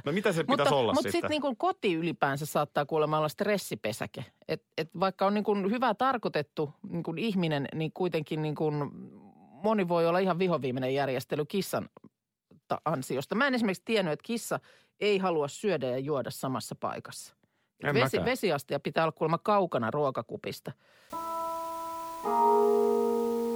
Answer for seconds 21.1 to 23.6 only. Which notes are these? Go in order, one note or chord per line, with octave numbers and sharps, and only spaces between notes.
E4
A#3 G#4 A#4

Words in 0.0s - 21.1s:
No mitä se pitäisi mutta, olla mutta sitten? niin kuin koti ylipäänsä saattaa kuulemma olla stressipesäke. Et, et vaikka on niin kuin hyvä tarkoitettu niin kuin ihminen, niin kuitenkin niin kuin moni voi olla ihan vihoviimeinen järjestely kissan ta- ansiosta. Mä en esimerkiksi tiennyt, että kissa ei halua syödä ja juoda samassa paikassa. En Vesi, mäkään. vesiastia pitää olla kuulemma kaukana ruokakupista.